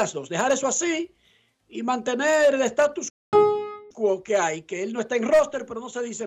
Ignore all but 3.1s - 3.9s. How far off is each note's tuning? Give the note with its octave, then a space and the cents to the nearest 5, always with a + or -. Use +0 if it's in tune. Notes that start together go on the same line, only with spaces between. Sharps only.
G#4 +10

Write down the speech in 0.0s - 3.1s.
las dos? Dejar eso así y mantener el status